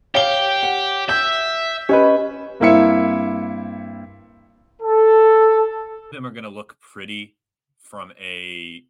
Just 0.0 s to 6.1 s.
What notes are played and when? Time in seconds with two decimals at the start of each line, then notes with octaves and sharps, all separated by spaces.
0.15 G4 C#5 F5 G7
0.63 F#5
1.09 E5 G6
1.89 C#4 G4 B4 D#5
2.60 G2 A#3 C4 E4 E5 C#7
4.82 A4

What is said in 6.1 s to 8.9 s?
them are going to look pretty from a